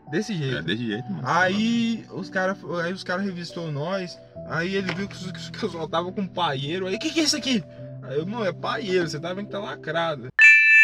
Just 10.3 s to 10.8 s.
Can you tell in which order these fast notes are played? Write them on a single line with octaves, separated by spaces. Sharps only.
A6 E7 D7